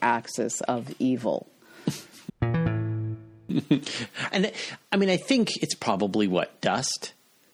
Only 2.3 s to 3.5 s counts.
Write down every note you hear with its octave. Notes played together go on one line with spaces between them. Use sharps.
A#2
E3
A2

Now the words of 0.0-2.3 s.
axis of evil.